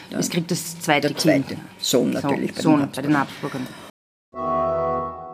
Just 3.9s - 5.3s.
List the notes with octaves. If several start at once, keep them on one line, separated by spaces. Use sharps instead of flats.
E2 D#3 B3 F#4 E5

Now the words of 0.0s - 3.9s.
es kriegt das zweite der zweite. Kind. Sohn natürlich. Sohn bei den Habsburgern.